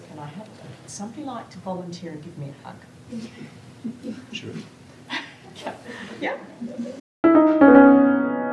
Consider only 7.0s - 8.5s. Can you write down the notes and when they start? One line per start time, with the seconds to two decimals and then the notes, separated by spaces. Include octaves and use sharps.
7.24 E4
7.35 D#4
7.61 C#4
7.68 B3
7.75 C#4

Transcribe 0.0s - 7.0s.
Can I have somebody like to volunteer and give me a hug? Sure. Yeah.